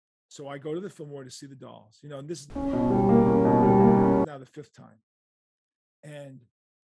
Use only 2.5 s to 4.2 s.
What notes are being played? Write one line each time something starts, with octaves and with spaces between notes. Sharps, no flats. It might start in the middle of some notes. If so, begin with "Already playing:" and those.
C#4
B2
G3
A#3
C#4
B2
G3
A#3
C#4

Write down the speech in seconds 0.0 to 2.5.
So I go to the Fillmore to see the dolls, you know, and this is